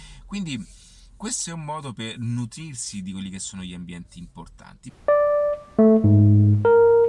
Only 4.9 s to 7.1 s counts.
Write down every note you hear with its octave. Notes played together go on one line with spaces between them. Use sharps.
D5
A3
G#2
A#4